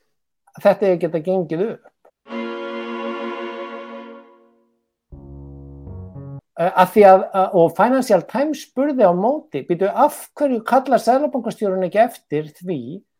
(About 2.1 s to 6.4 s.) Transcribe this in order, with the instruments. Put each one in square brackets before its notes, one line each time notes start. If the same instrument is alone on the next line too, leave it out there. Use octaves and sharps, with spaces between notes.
[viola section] A#3 C#4 F4 B4 C#5
[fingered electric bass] C#2
F#2
C#3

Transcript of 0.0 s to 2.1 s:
þetta geta gengið upp